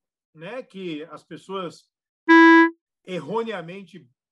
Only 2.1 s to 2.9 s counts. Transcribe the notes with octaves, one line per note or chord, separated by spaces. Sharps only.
E4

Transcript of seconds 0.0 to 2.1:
né? Que as pessoas